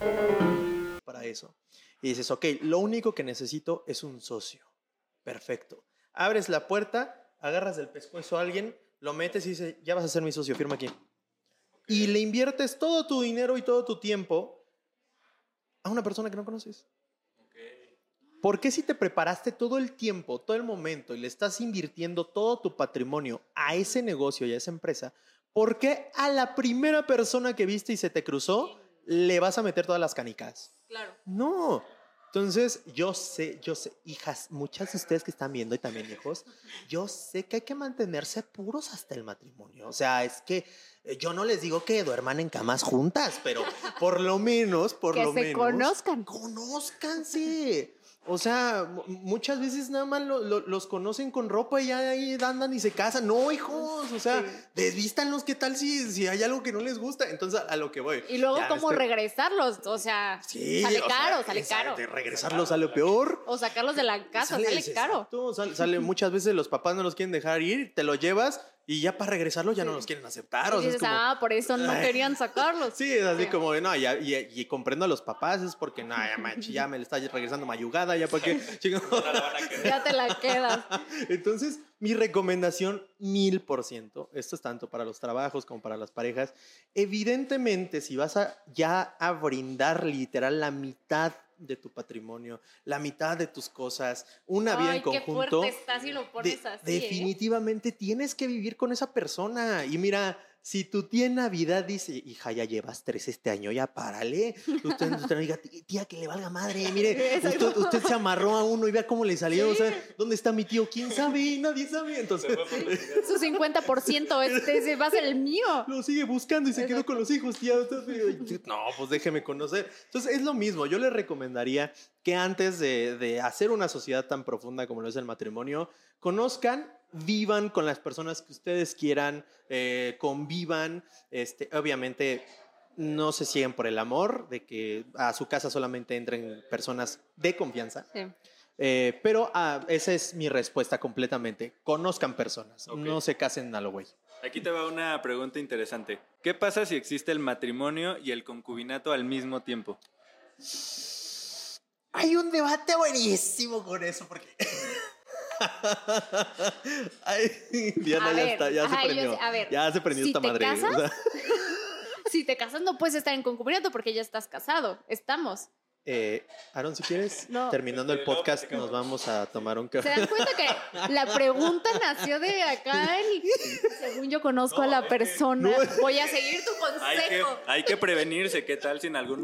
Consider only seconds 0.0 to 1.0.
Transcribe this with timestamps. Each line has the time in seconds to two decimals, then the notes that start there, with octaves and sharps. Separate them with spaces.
0.01 G#3
0.05 A3
0.17 G#3
0.28 G3
0.40 F3